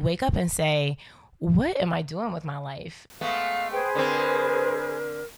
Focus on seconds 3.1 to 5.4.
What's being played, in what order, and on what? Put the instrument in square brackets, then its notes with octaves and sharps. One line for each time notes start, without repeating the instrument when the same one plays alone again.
[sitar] G#3 A3 B3 [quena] F5
[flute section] G#4 B4 C5 [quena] G5
[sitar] D3 C4 [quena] A#4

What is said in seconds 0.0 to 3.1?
wake up and say, what am I doing with my life?